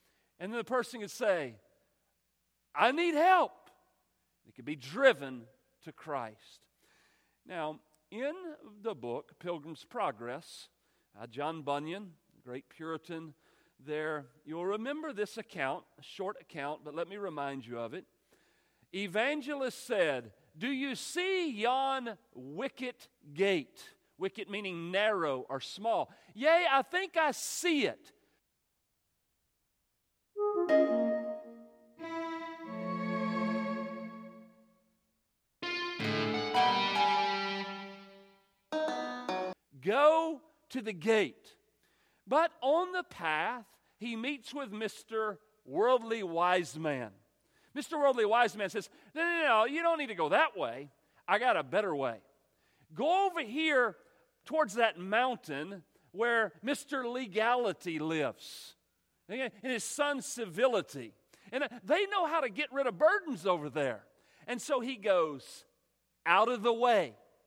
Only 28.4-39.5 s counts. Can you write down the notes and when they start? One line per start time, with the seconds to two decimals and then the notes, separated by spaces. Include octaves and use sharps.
30.37 G#4
30.55 F4
30.69 C#4 G#4 A#4 D#5
30.89 A#3
32.01 E4
32.65 F3 A3 C#5
35.63 F4
36.00 A2 D3 G#3
36.34 F#5
36.54 B2 G3 A#3 F#5 B5
36.95 G#5
38.72 D#4
38.88 B3
39.29 F#3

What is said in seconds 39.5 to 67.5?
Go to the gate. But on the path, he meets with Mr. Worldly Wise Man. Mr. Worldly Wise Man says, No, no, no, you don't need to go that way. I got a better way. Go over here towards that mountain where Mr. Legality lives and his son Civility. And uh, they know how to get rid of burdens over there. And so he goes out of the way,